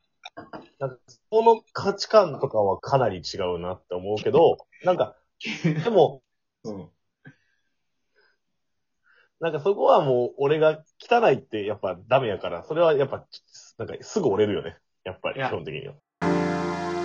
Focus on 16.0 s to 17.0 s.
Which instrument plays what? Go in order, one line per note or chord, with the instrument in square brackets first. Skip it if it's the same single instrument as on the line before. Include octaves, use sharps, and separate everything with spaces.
[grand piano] F2 D3 G3 [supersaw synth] F4